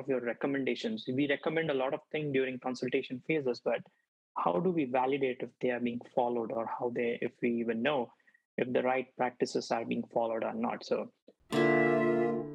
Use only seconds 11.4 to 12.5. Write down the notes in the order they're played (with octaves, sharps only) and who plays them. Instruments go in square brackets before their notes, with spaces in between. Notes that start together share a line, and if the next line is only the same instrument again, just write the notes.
[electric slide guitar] A#2 [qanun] D3 E4 [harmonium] F4 [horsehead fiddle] E5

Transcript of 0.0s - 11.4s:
of your recommendations. We recommend a lot of things during consultation phases, but how do we validate if they are being followed or how they, if we even know if the right practices are being followed or not? So